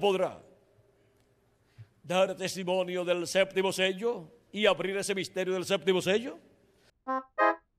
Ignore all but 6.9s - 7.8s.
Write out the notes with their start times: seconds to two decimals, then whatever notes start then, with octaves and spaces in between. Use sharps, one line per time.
7.07 C4
7.38 E4 G#4 C5 D#5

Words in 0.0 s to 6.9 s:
podrá dar testimonio del séptimo sello y abrir ese misterio del séptimo sello,